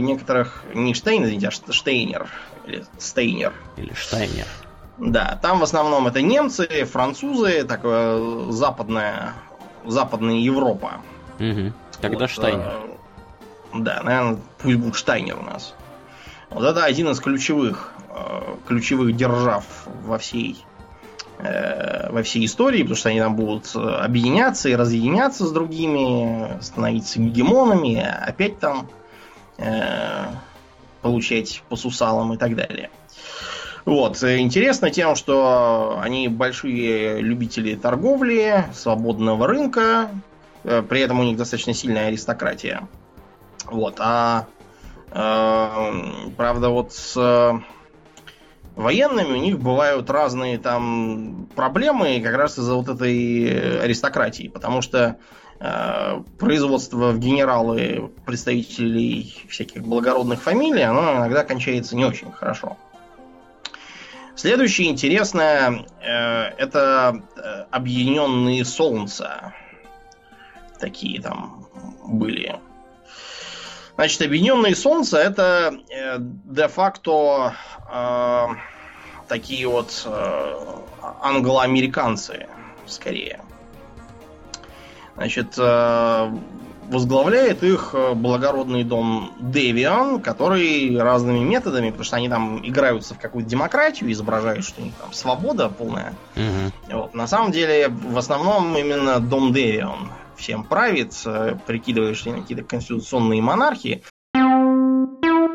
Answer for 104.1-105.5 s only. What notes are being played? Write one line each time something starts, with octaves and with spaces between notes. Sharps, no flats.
C4
E4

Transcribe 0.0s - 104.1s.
некоторых не Штейн, извините, а Штейнер или Стейнер. Или Штайнер. Да, там в основном это немцы, французы, такое западная, западная Европа. Угу. Тогда вот, Штайнер. Э, да, наверное, пусть будет Штайнер у нас. Вот это один из ключевых, э, ключевых держав во всей Э, во всей истории, потому что они там будут объединяться и разъединяться с другими, становиться гегемонами, опять там э, получать по сусалам и так далее. Вот. Интересно тем, что они большие любители торговли, свободного рынка, э, при этом у них достаточно сильная аристократия. Вот. А э, правда, вот с военными у них бывают разные там проблемы как раз из-за вот этой аристократии, потому что э, производство в генералы представителей всяких благородных фамилий, оно иногда кончается не очень хорошо. Следующее интересное э, это э, объединенные солнца. Такие там были. Значит, объединенные солнца это э, де-факто э, такие вот э, англоамериканцы, скорее. Значит, э, возглавляет их благородный дом Девиан, который разными методами, потому что они там играются в какую-то демократию, изображают, что у них там свобода полная. Угу. Вот. На самом деле, в основном именно дом Девиан всем правит, э, прикидывая, что какие-то конституционные монархии.